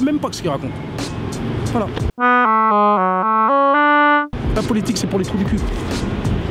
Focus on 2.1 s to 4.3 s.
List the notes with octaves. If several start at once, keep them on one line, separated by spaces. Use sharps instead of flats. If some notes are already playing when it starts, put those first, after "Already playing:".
B3
A3
G#3
F#3
A3
C#4
D4